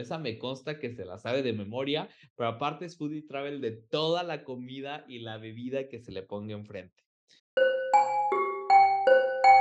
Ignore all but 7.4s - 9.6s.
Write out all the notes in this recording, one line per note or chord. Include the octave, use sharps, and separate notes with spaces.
C5
G#5
G4
G5
C5
G5